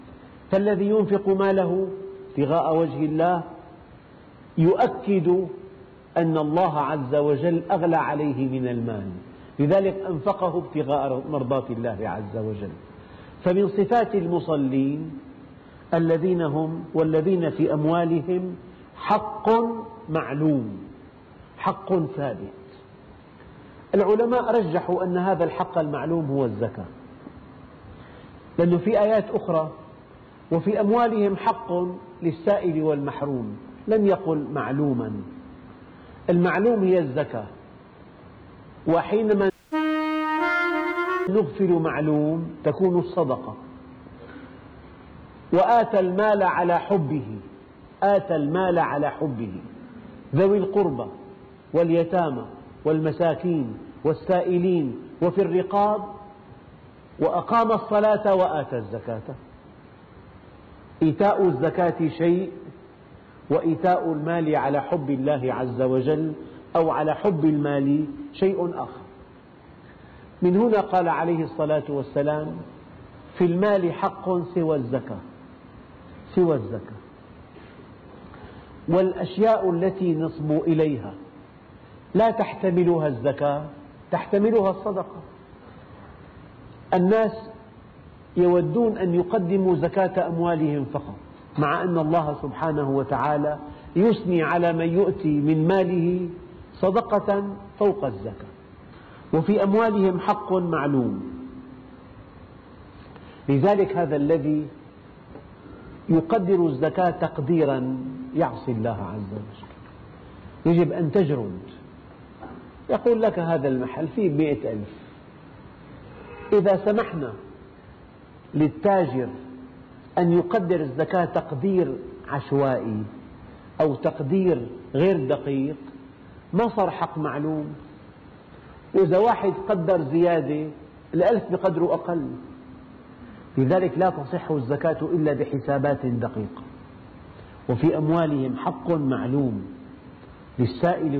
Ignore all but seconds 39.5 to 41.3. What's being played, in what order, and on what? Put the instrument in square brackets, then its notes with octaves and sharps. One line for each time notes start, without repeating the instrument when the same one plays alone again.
[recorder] D#4
F4
D#4
F4
F4
F#4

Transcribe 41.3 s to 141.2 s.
نغفل معلوم تكون الصدقة. وآتى المال على حبه آتى المال على حبه. ذوي القربى واليتامى والمساكين والسائلين وفي الرقاب وأقام الصلاة وآتى الزكاة. إيتاء الزكاة شيء وإيتاء المال على حب الله عز وجل أو على حب المال شيء آخر. من هنا قال عليه الصلاة والسلام في المال حق سوى الزكاة سوى الزكاة. والأشياء التي نصب إليها لا تحتملها الزكاة تحتملها الصدقة. الناس يودون أن يقدموا زكاة أموالهم فقط مع أن الله سبحانه وتعالى يثني على من يؤتي من ماله صدقة فوق الزكاة. وفي أموالهم حق معلوم. لذلك هذا الذي يقدر الزكاة تقديرا يعصي الله عز وجل. يجب أن تجرد. يقول لك هذا المحل فيه مئة ألف. إذا سمحنا للتاجر أن يقدر الزكاة تقدير عشوائي أو تقدير غير دقيق ما صار حق معلوم. وإذا واحد قدر زيادة الألف بقدره أقل. لذلك لا تصح الزكاة إلا بحسابات دقيقة. وفي أموالهم حق معلوم للسائل